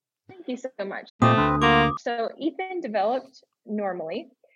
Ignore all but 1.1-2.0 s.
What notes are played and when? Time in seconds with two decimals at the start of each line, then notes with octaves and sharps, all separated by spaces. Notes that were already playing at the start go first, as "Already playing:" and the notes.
1.22 A#2 A3 C4 G4 D#5 C6 D#6
1.37 D2 D3 C4 B4
1.62 A#3 F4 F#4 D6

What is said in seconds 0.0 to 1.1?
Thank you so much.